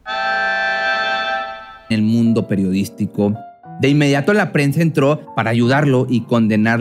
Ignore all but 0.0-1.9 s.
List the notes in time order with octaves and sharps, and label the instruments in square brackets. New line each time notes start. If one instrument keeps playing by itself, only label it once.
[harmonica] E5 G5 A5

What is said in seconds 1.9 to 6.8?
el mundo periodístico. De inmediato la prensa entró para ayudarlo y condenar